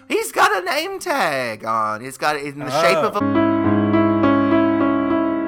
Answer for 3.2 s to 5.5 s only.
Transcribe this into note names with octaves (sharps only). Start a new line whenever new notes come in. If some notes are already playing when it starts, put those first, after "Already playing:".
Already playing: G#2 C#4
E4
G#2
E4
C#4
E4
C#4
E4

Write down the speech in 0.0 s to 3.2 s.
He's got a name tag on. It's got it in the shape of Oh.